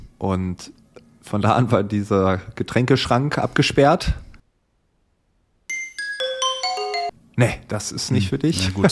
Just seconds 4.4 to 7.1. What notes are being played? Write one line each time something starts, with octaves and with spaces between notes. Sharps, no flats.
C7
G#6
C5
C6
F#5
G#4
F5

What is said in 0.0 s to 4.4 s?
und von da an war dieser Getränkeschrank abgesperrt.